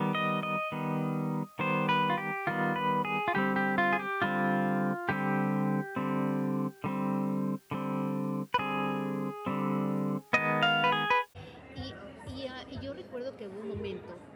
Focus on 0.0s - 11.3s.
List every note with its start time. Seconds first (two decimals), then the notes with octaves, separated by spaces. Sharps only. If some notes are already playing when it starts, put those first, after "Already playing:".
Already playing: D#3 G3 B3
0.15 D#5
0.43 D#5
0.72 D#3 G3 B3
1.59 D#3 G3 B3 C5
1.89 B4
2.10 F4
2.18 G4
2.47 D#3 G3 B3 F4
2.76 B4
3.05 G#4
3.28 F4
3.34 D3 G3 C4 G4
3.56 G4
3.78 F4
3.93 G#4
3.99 G4
4.22 D3 G3 C4 F4
5.09 D3 G3 C4 G4
5.96 D3 G3 C4
6.84 D3 G3 C4
7.71 D3 G3 C4
8.54 B4
8.58 D3 G3 C4 G#4
9.46 D3 G3 C4
10.33 D#3 G#3 B3 D#5
10.63 F5
10.84 B4
10.92 G#4
11.10 B4